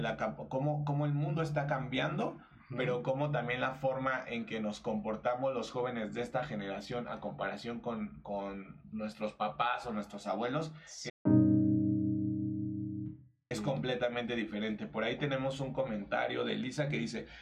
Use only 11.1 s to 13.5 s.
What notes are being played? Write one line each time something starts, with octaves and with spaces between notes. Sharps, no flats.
G2 B2 G3 C#4 D#4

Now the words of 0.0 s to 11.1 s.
La, cómo, cómo el mundo está cambiando pero como también la forma en que nos comportamos los jóvenes de esta generación a comparación con, con nuestros papás o nuestros abuelos Sí.